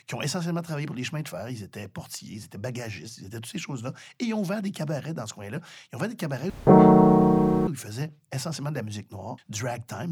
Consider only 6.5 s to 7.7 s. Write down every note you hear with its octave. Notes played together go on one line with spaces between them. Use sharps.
D#3 F#3 A3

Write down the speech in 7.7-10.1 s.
où ils faisaient essentiellement de la musique noire, du ragtime,